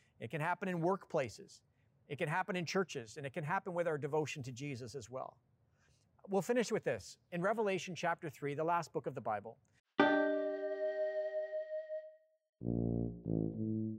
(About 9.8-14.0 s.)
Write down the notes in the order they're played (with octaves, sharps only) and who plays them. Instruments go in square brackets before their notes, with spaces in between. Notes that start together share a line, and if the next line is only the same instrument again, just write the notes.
[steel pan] D4 [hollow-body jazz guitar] G4 [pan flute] D#5
[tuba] A#1
A1
A2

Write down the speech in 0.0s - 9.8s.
it can happen in workplaces, it can happen in churches, and it can happen with our devotion to Jesus as well. We'll finish with this. In Revelation chapter 3, the last book of the Bible,